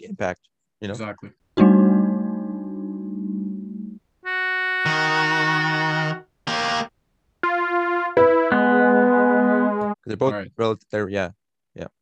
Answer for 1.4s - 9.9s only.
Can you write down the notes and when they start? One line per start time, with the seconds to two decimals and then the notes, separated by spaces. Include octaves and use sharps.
1.57 G3 A3 D4 D#4 F#4
4.25 F#4
4.86 D#3
6.47 A#3 G4
7.43 F4
8.17 E4 B4
8.52 G#3 B3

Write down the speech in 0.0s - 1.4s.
impact. You know Exactly.